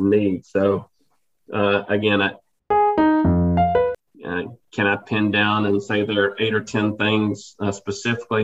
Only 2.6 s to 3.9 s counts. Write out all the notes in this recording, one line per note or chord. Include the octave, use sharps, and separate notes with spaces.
G#4
D#4
F2
F5
B4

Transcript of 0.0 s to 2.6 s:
need. So, uh, again, I,